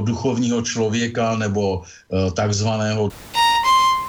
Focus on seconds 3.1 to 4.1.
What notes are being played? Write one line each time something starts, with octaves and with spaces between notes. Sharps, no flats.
A#5
C6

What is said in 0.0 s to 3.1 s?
duchovního člověka nebo eh, takzvaného